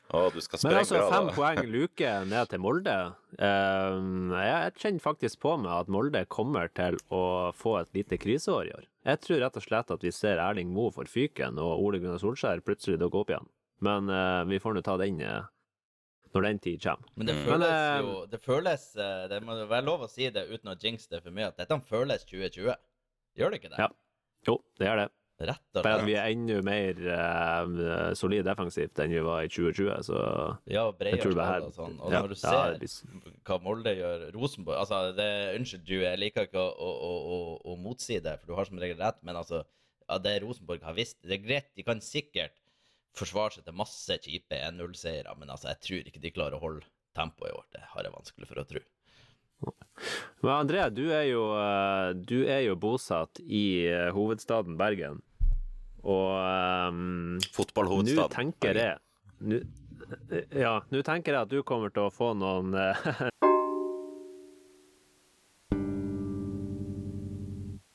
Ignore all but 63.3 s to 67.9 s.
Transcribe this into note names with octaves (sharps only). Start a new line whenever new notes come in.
D4 F#4 G4 D#5 G5 A#5
F#1 G#2 G3 D4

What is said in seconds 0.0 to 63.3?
Å, du skal Men altså, fem da. poeng luke ned til Molde. Eh, jeg kjenner faktisk på meg at Molde kommer til å få et lite kriseår i år. Jeg tror rett og slett at vi ser Erling Moe for fyken, og Ole Gunnar Solskjær plutselig dukker opp igjen. Men eh, vi får nå ta den eh, når den tid kommer. Men det Mm. føles Men, eh, jo Det føles Det må være lov å si det uten å jinxe det for mye, at dette føles 2020. Gjør det ikke det? Ja. Jo, det gjør det. Rett og Bare at slett. vi er enda mer uh, solid defensivt enn vi var i 2020, så Ja, bredere tror og sånn. Og når du ser hva Molde gjør Rosenborg Altså, det, unnskyld, du, jeg liker ikke å, å, å, å, motsi det, for du har som regel rett, men altså, ja, det Rosenborg har visst Det er greit, de kan sikkert forsvare seg til masse kjipe 1-0-seiere, men altså, jeg tror ikke de klarer å holde tempoet i år. Det har jeg vanskelig for å tro. Men André, du er jo, eh, du er jo bosatt i eh, hovedstaden Bergen. Og um, nå tenker jeg nu, Ja, nå tenker jeg at du kommer til å få noen eh,